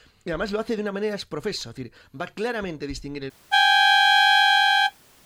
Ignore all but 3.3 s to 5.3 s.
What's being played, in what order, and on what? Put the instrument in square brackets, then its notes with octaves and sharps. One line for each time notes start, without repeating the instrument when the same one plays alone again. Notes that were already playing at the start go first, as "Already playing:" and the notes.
[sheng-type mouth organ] G5 G#5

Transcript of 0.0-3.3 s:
Y además lo hace de una manera exprofeso, es decir, va claramente a distinguir el